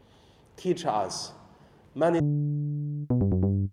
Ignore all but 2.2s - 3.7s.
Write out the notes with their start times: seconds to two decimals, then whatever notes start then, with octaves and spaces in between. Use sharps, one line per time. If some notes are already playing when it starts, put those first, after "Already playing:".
Already playing: D3
3.10 B2
3.21 G2
3.32 F#2
3.43 G2